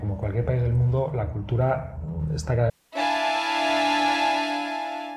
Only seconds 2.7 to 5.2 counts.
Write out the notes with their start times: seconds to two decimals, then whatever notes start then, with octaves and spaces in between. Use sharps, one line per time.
2.95 D4 E4 E5 F5 G#5 A5